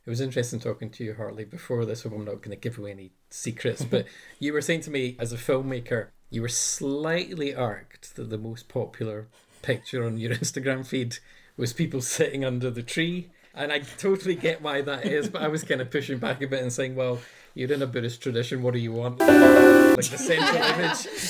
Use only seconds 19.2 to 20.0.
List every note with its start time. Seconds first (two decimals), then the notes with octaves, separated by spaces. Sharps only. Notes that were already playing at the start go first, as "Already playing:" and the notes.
Already playing: E4 G4
19.28 D4 F#4
19.41 C4 E4
19.56 D4 F#4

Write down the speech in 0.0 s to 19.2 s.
It was interesting talking to you, Hartley, before this. Hope I'm not going to give away any secrets, but you were saying to me, as a filmmaker, you were slightly irked that the most popular picture on your Instagram feed was people sitting under the tree. And I totally get why that is, but I was kind of pushing back a bit and saying, well, you're in a Buddhist tradition, what do you want?